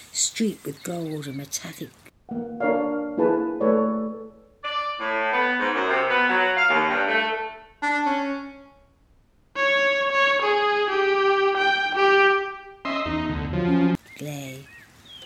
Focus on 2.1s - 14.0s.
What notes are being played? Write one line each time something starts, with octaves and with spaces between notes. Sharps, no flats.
A#3 F#5
A#3 D4 A#4 C#5 D5 F5
A#3 E4 G#4 B4 A5
A3 A4 B4 C#5 D5
D5
A2
B3
G#2
F#2
C3
B3
F#3
F5
D#2
G2
A3
D4
C#4
C#5
C#5
G#4
G4
G5
G4
C#4 D#5 E5 C6
E2 D#4
D2
F3 F#3
C#4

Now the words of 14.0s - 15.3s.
clay